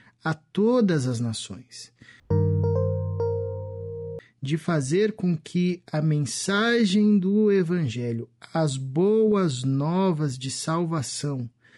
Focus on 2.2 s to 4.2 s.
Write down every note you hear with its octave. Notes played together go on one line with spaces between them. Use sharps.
G2 D#3 A#4
A#4
C5
A#4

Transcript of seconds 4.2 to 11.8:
de fazer com que a mensagem do Evangelho, as boas novas de salvação,